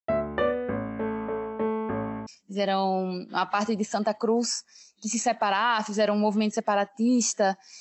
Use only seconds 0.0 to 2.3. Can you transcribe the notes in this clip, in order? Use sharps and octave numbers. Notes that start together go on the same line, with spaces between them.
D2 E5
B3 D5
A1
A3
A3
A3
A1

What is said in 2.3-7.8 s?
fizeram a parte de Santa Cruz que se separar, fizeram um movimento separatista.